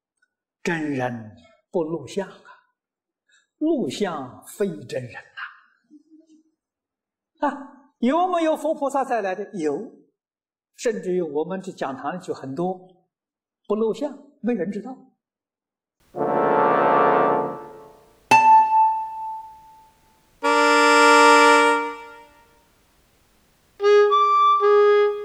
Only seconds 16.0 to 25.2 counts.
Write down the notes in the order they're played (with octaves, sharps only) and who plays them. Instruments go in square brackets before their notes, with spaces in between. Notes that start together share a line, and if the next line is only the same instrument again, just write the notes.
[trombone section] C#2 A2 D3 F3 A3 A#3
[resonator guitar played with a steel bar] A5
[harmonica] D4 A#4
G#4
D6
G#4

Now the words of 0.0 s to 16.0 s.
真人不露相啊，露相非真人呐！啊，有没有佛菩萨再来的？有，甚至于我们这讲堂里就很多不露相，没人知道。